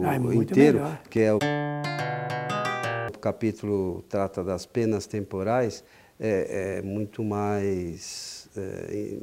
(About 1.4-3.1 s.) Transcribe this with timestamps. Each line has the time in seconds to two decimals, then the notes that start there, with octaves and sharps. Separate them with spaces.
1.41 D3
1.84 F4
1.99 B2
2.30 B2
2.49 G#3
2.65 G4
2.83 A#2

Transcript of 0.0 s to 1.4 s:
ah, é inteiro, melhor. que é o